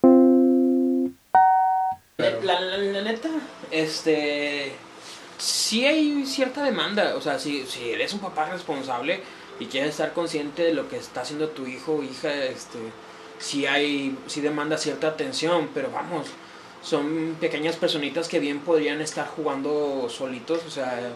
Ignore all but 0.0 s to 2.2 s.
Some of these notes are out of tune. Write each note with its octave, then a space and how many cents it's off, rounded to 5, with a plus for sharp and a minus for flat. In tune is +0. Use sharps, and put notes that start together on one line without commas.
C4 +0 F4 -10
F#5 +30 A#5 +0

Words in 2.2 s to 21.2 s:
pero- la neta, este. Sí hay cierta demanda. O sea, si, si eres un papá responsable y quieres estar consciente de lo que está haciendo tu hijo o hija, este. Sí hay. Sí demanda cierta atención, pero vamos. Son pequeñas personitas que bien podrían estar jugando solitos. O sea,